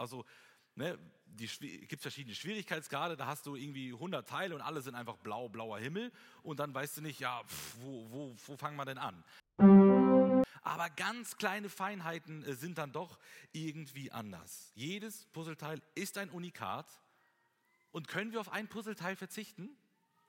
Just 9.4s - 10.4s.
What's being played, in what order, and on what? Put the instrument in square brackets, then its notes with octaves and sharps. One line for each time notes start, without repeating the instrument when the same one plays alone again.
[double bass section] G3
C4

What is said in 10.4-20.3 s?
Aber ganz kleine Feinheiten äh, sind dann doch irgendwie anders. Jedes Puzzleteil ist ein Unikat und können wir auf ein Puzzleteil verzichten?